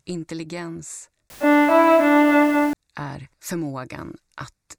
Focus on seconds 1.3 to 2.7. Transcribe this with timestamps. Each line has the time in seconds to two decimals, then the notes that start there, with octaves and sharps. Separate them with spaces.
1.42 D4
1.72 E4
2.03 D4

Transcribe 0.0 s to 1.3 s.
intelligens